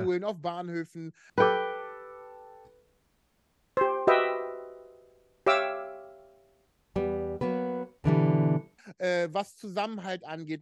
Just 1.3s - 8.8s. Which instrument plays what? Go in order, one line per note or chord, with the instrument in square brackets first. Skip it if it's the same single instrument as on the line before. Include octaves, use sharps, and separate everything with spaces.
[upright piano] G4 A4 D6 [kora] B4 G5
[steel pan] G4 C5
F#4 G4 B4 D#5 E5 G5
G4 C#5 E5 F5 D6 E6
[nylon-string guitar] E2 G3 B3
F#3 A#3 B3 B4
B2 D3 E3 G3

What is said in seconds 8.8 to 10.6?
äh, was Zusammenhalt angeht.